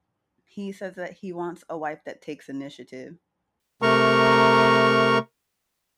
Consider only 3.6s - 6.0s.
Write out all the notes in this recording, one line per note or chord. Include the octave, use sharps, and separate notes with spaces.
C3 A3 A#4 A#5 C#6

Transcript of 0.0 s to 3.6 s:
He says that he wants a wife that takes initiative.